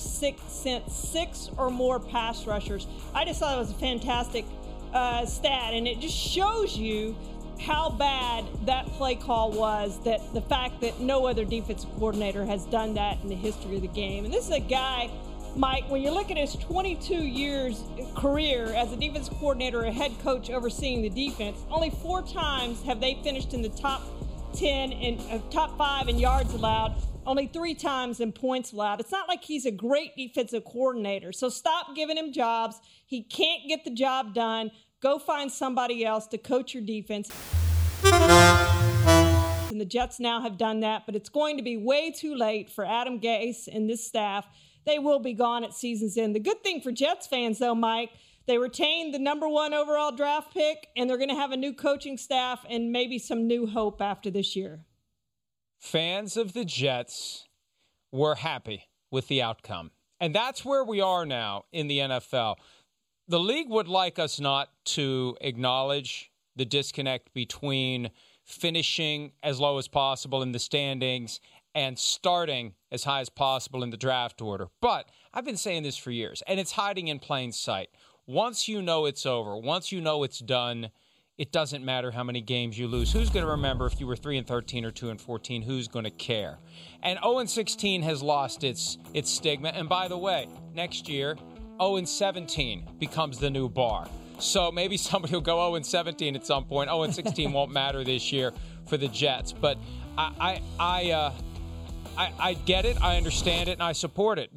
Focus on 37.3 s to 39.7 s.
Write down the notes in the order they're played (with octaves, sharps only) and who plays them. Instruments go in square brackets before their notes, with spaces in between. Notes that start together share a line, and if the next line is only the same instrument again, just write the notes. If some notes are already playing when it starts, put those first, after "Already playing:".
[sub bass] E2
[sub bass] F2 [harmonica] G4
[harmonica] F4
[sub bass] E2 [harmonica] E4
[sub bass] F2 [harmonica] F3 F4
[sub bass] A2
G2
E2
F2
A2
A2
[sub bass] F2 [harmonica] E3 E4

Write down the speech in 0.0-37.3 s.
six, sent six or more pass rushers. I just thought it was a fantastic uh, stat, and it just shows you how bad that play call was. That the fact that no other defensive coordinator has done that in the history of the game, and this is a guy. Mike, when you look at his 22 years career as a defense coordinator, a head coach overseeing the defense, only four times have they finished in the top 10 and uh, top five in yards allowed, only three times in points allowed. It's not like he's a great defensive coordinator. So stop giving him jobs. He can't get the job done. Go find somebody else to coach your defense.